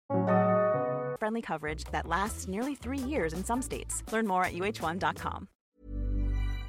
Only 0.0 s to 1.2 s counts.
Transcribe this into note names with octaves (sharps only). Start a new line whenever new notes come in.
A2 F#3 C#4
G#3 F#4 A4 D#5
C#3 B3